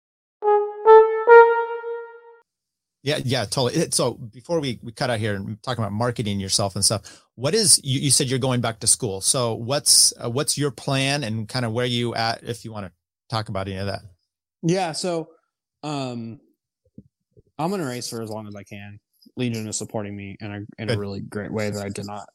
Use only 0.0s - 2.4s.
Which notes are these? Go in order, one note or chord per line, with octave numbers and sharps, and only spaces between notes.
G#4
A4
A#4